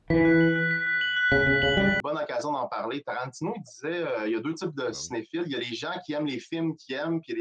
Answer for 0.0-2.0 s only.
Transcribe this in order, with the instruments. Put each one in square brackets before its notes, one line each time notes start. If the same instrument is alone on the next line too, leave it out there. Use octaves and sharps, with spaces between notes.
[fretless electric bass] E3 [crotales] B6
[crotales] F#6
F#7
F#6
B6
F#6
F#7
F#6
[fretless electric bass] C#3 [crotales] B6
[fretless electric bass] C#3 [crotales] F#6
[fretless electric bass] C#3 [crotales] F#7
[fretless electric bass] G3 [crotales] F#6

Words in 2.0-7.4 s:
bonne occasion d'en parler. Tarantino, il disait, euh, il y a deux types de oui. cinéphiles. Il y a les gens qui aiment les films qui aiment, puis il y a